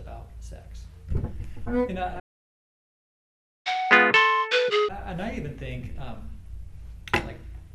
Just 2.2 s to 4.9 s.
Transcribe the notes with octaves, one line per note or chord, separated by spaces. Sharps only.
F#5
G#3 B3 F4
A4 C6
B4
G#4